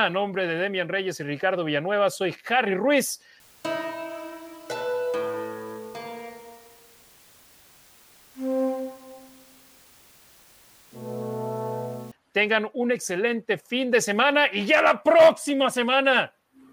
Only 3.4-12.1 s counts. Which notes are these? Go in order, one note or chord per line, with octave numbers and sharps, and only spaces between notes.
D#4 E4
B4 E5 A5
A2
A#3
C4
B2 A3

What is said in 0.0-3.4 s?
A nombre de Demian Reyes y Ricardo Villanueva, soy Harry Ruiz.